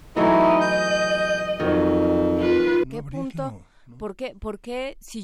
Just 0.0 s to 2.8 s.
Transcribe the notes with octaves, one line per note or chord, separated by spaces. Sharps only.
E3 F#3 A3 D#4 E4 D#5
G6
F2 D#3 F#3
F4 B4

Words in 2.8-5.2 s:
no qué abrirlo, punto? ¿por, qué, por qué si